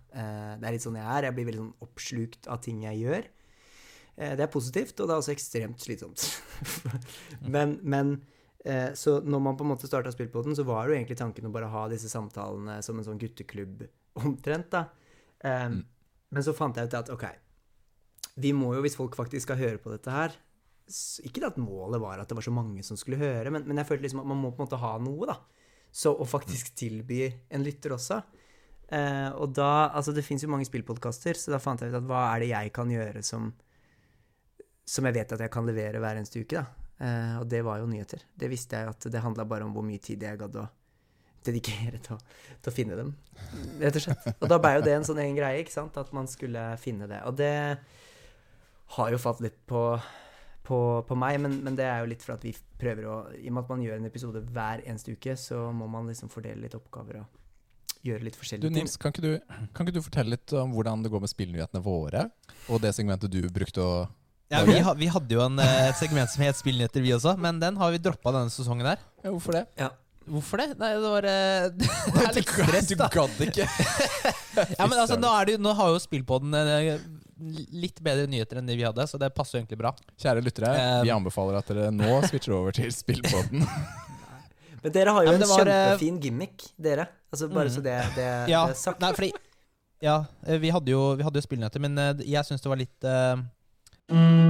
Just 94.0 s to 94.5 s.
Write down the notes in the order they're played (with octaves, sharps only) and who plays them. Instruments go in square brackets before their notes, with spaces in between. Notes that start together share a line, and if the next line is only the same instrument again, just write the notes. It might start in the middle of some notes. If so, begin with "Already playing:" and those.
[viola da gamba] E3